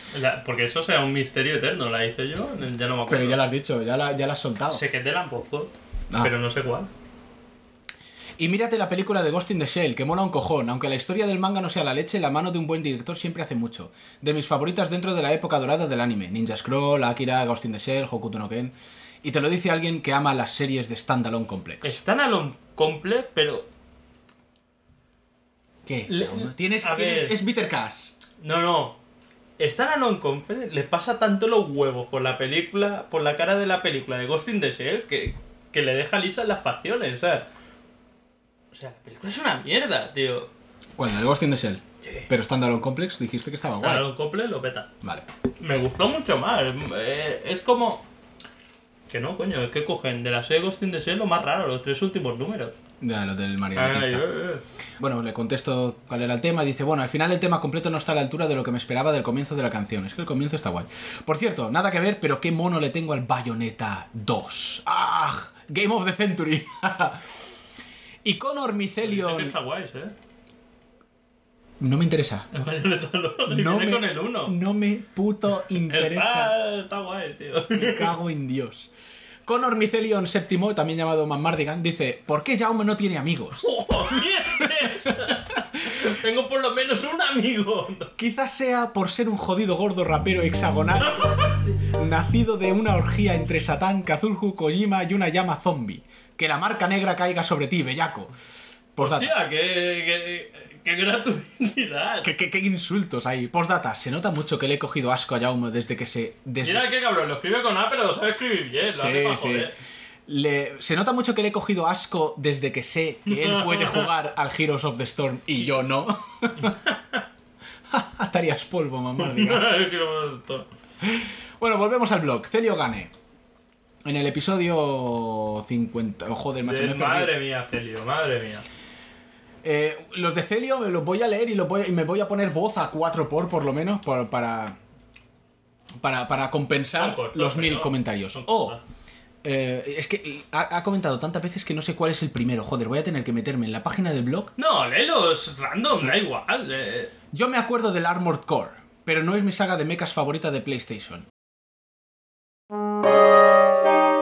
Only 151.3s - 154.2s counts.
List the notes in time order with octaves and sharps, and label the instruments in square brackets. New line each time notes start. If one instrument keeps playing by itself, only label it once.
[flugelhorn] G#3
[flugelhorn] G3 [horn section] G#4 D#5 [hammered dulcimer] C#5
[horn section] D#4 [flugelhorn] G4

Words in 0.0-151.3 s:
la- porque eso será un misterio eterno, la hice yo, ya no me acuerdo. Pero ya lo has dicho, ya la, ya la has soltado. Sé que es de Lamb of God, Ah. pero no sé cuál. Y mírate la película de Ghost in the Shell, que mola un cojón. Aunque la historia del manga no sea la leche, la mano de un buen director siempre hace mucho. De mis favoritas dentro de la época dorada del anime. Ninja Scroll, Akira, Ghost in the Shell, Hokuto no Ken. Y te lo dice alguien que ama las series de Standalone Complex. Están a lo comple, pero. ¿Qué? Tienes, a tienes- ver. es Bitter Cash. No, no. Están a non comple, le pasa tanto los huevos por la película, por la cara de la película de Ghost in the Shell, que, que le deja lisas las facciones, ¿sabes? O sea, la película es una mierda, tío. Bueno, el Ghost in the Shell. Sí. Pero Standalone Complex dijiste que estaba guay. lo comple, lo peta. Vale. Me gustó mucho más. eh, Es como. Que no, coño, es que cogen de la serie Ghost in the Shell lo más raro, los tres últimos números. Ya, lo del Ay, marionetista. eh. Bueno, le contesto cuál era el tema. Dice, bueno, al final el tema completo no está a la altura de lo que me esperaba del comienzo de la canción. Es que el comienzo está guay. Por cierto, nada que ver, pero qué mono le tengo al Bayonetta 2. ¡Ah! Game of the Century. y que Mycelion... está guay, ¿eh? No me interesa. No, me, con el 1. no me puto interesa. Está, está guay, tío. Me cago en Dios. Connor Mycelion VII, también llamado Mardigan, dice: ¿Por qué Jaume no tiene amigos? ¡Oh, mierda! Tengo por lo menos un amigo. Quizás sea por ser un jodido gordo rapero hexagonal, nacido de una orgía entre Satán, Kazulhu, Kojima y una llama zombie. Que la marca negra caiga sobre ti, bellaco. Postdata. Hostia, qué, qué, qué gratuidad. ¿Qué, qué, qué insultos hay. Postdata, se nota mucho que le he cogido asco a Jaume desde que se... Desde... Mira qué cabrón, lo escribe con A, pero lo sabe escribir bien. Lo hace pa' joder. Le- se nota mucho que le he cogido asco desde que sé que él puede jugar al Heroes of the Storm y yo no. Estarías polvo, mamá. Bueno, volvemos al blog. Celio Gane. En el episodio 50. Oh, joder, macho, me he madre mía, Celio, madre mía. Eh, los de Celio me los voy a leer y, los voy, y me voy a poner voz a 4 por, por lo menos, por- para. Para, para compensar los mil comentarios. O. cortos. eh, es que ha, ha comentado tantas veces que no sé cuál es el primero. Joder, voy a tener que meterme en la página del blog. No, léelos random, da igual. eh. Yo me acuerdo del Armored Core, pero no es mi saga de mechas favorita de PlayStation.